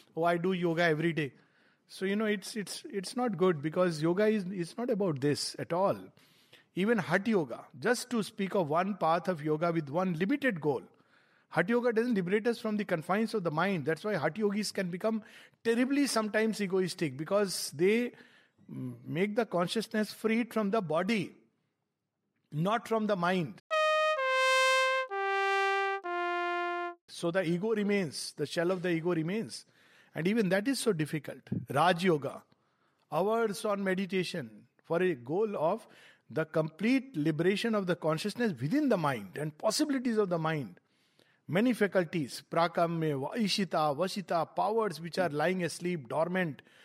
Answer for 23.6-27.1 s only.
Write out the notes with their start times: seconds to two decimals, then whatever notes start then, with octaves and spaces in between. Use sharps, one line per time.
23.71 D#5
24.19 C5
25.12 G4
26.05 F4